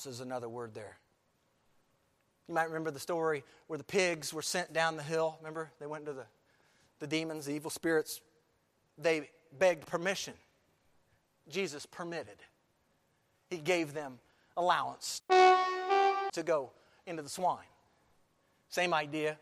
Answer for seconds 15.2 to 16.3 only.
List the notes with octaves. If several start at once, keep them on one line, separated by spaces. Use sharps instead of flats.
F#4
G4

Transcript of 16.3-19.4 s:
to go into the swine. Same idea,